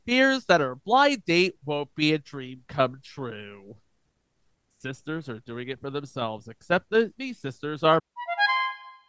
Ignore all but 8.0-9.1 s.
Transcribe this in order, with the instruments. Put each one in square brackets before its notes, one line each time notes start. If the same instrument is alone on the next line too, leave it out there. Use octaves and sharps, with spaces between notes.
[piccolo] B5
F5
G#5
C6